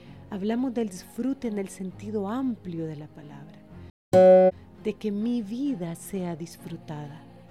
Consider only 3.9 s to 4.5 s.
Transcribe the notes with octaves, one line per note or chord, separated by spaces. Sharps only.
F#3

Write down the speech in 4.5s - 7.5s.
de que mi vida sea disfrutada